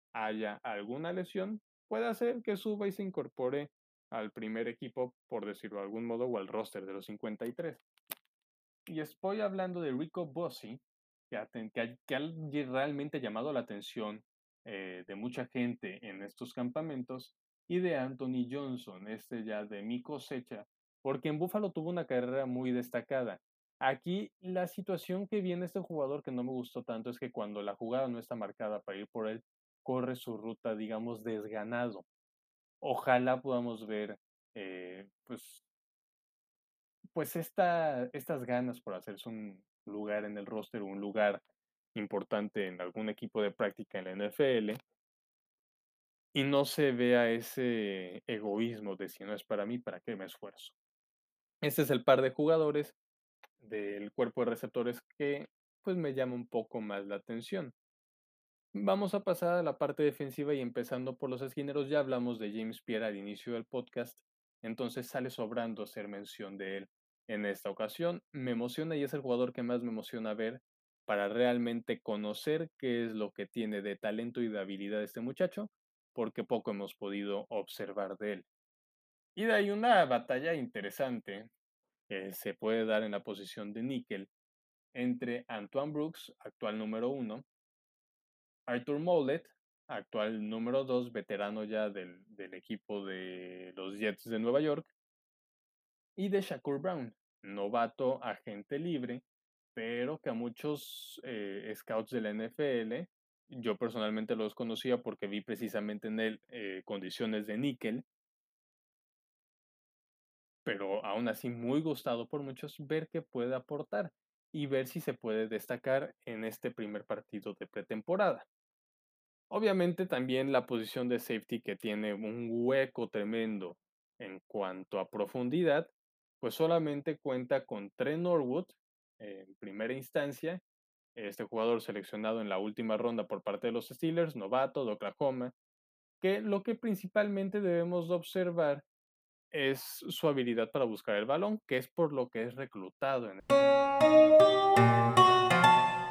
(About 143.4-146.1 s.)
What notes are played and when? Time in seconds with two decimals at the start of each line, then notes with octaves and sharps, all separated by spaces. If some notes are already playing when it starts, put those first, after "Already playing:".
143.50 C#4
144.01 D#4
144.40 G4
144.76 A#2
145.17 F#4
145.50 F3
145.64 A5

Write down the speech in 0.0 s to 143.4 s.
haya alguna lesión, puede hacer que suba y se incorpore al primer equipo, por decirlo de algún modo, o al roster de los 53. Y estoy hablando de Rico Bossi, que ha, que realmente llamado la atención eh, de mucha gente en estos campamentos, y de Anthony Johnson, este ya de mi cosecha, porque en Buffalo tuvo una carrera muy destacada. Aquí la situación que viene este jugador que no me gustó tanto es que cuando la jugada no está marcada para ir por él, corre su ruta, digamos, desganado. Ojalá podamos ver, eh, pues, pues esta, estas ganas por hacerse un lugar en el roster, un lugar importante en algún equipo de práctica en la NFL, y no se vea ese egoísmo de si no es para mí, ¿para qué me esfuerzo? Este es el par de jugadores del cuerpo de receptores que pues me llama un poco más la atención. Vamos a pasar a la parte defensiva y empezando por los esquineros, ya hablamos de James Pierre al inicio del podcast, entonces sale sobrando hacer mención de él. En esta ocasión me emociona y es el jugador que más me emociona ver para realmente conocer qué es lo que tiene de talento y de habilidad este muchacho, porque poco hemos podido observar de él. Y de ahí una batalla interesante que se puede dar en la posición de níquel entre Antoine Brooks, actual número uno, Arthur Mollett, actual número 2, veterano ya del, del equipo de los Jets de Nueva York, y de Shakur Brown, novato agente libre, pero que a muchos eh, scouts de la NFL, yo personalmente los conocía porque vi precisamente en él eh, condiciones de níquel, pero aún así muy gustado por muchos ver qué puede aportar y ver si se puede destacar en este primer partido de pretemporada. Obviamente también la posición de safety que tiene un hueco tremendo en cuanto a profundidad, pues solamente cuenta con Trent Norwood en primera instancia, este jugador seleccionado en la última ronda por parte de los Steelers, novato de Oklahoma, que lo que principalmente debemos de observar es su habilidad para buscar el balón, que es por lo que es reclutado en